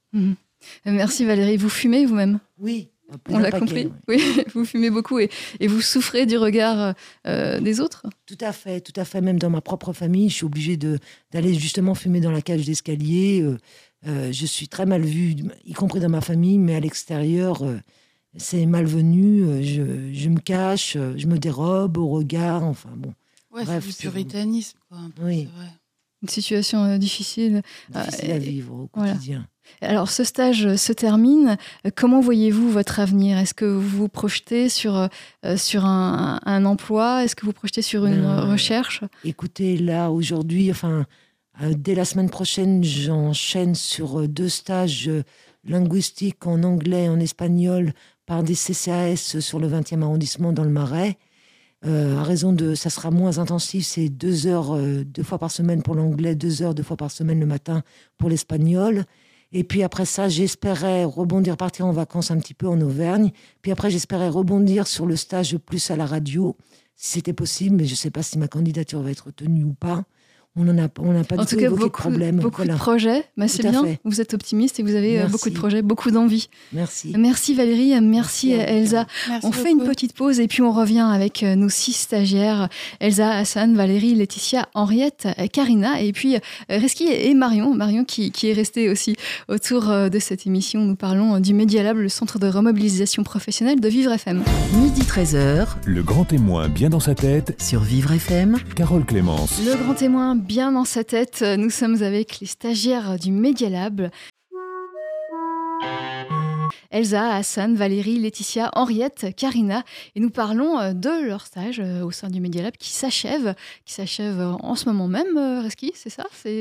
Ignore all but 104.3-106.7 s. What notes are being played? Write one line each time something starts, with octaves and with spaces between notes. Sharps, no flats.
F#4
D#5
E4
G4 C5 G5
D#3 C#6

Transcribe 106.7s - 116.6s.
Elsa, Hassan, Valérie, Laetitia, Henriette, Karina, et nous parlons euh, de leur stage euh, au sein du Media Lab qui s'achève, qui s'achève euh, en ce moment même, Reski, c'est ça?